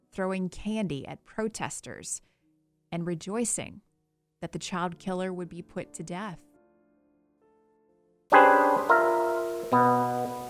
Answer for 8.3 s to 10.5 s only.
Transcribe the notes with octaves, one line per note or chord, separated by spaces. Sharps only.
C#4 D4 G4 G#4 B4 C5
F4 A#4 E5
B2 B3